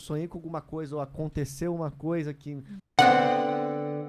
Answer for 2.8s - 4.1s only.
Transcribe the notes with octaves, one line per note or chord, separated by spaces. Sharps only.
D3 B3 C4 F#5